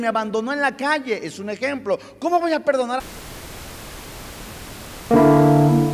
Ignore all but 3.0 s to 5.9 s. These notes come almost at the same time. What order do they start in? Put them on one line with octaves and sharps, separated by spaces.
A#3 D3 E4